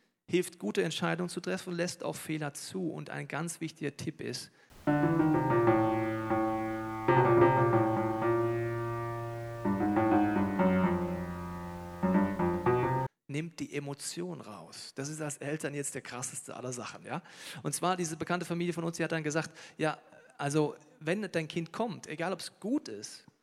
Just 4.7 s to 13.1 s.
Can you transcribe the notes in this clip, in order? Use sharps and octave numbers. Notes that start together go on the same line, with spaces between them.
D3
E3
D#3
C3
A#2
A2
A2
C3
B2
A#2
C#3
C3
A#2
A2
A2
A#2
G2
G#2
A2
G#2
G2
F#2
F2
F#2
G2
F2
B2
C3